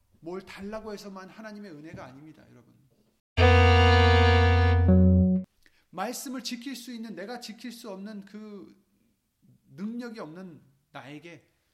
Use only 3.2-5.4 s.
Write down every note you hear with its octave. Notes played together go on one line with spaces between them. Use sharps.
F2 A#3 B3
F#3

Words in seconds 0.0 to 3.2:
뭘 달라고 해서만 하나님의 은혜가 아닙니다, 여러분.